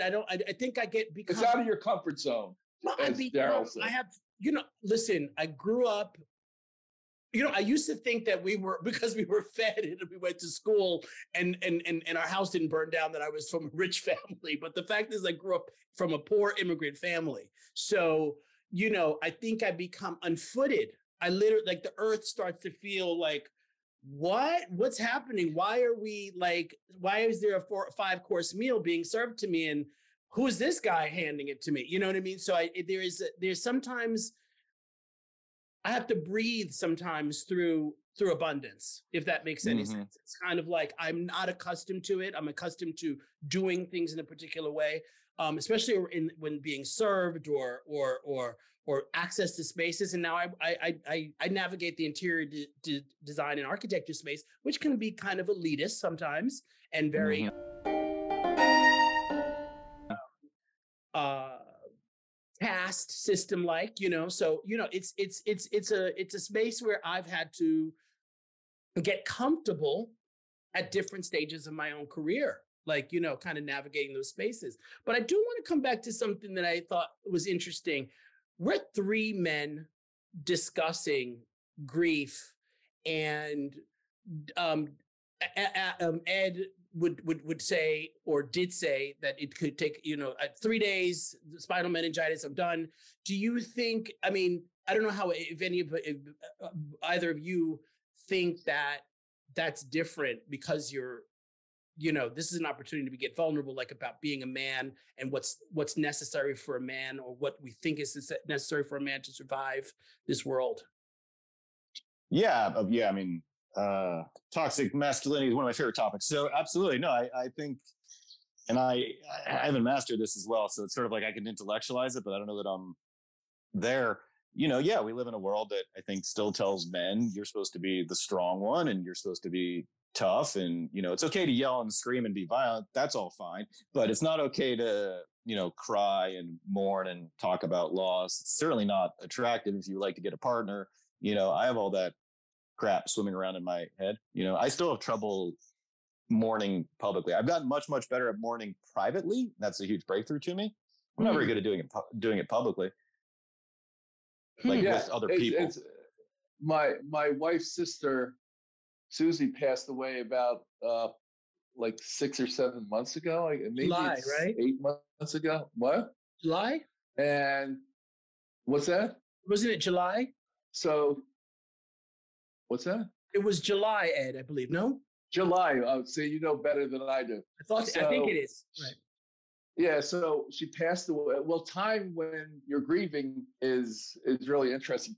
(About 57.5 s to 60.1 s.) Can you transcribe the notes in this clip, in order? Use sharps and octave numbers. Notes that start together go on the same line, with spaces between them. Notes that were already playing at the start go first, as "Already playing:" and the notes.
Already playing: D4 F4
D#4 G4
G4
F4
C4 D#4 A#5
D4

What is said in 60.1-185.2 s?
um, uh caste system like you know? So you know it's it's it's it's a it's a space where i've had to get comfortable at different stages of my own career like you know kind of navigating those spaces. But i do want to come back to something that i thought was interesting. We're three men discussing grief and um, um, ed would would would say or did say that it could take you know three days spinal meningitis i'm done. Do you think i mean i don't know how if any of if, uh, either of you think that that's different because you're you know this is an opportunity to get vulnerable like about being a man and what's what's necessary for a man or what we think is necessary for a man to survive this world Yeah, uh, yeah. I mean, uh, toxic masculinity is one of my favorite topics. So absolutely, no, I, I think, and I, I haven't mastered this as well. So it's sort of like I can intellectualize it, but I don't know that I'm there. You know, yeah, we live in a world that I think still tells men you're supposed to be the strong one and you're supposed to be tough, and you know, it's okay to yell and scream and be violent. That's all fine, but it's not okay to you know cry and mourn and talk about loss. It's certainly not attractive if you like to get a partner you know i have all that crap swimming around in my head you know i still have trouble mourning publicly i've gotten much much better at mourning privately that's a huge breakthrough to me i'm not very good at doing it doing it publicly like Hmm. with other it's- people it's- my my wife's sister Susie passed away about uh like six or seven months ago. Like maybe July, it's right? eight months ago. What? july And what's that? wasn't it july So what's that? it was july ed i believe no July. I would say you know better than I do. i thought i think it is right Yeah, so she passed away. Well, time when you're grieving is is really interesting.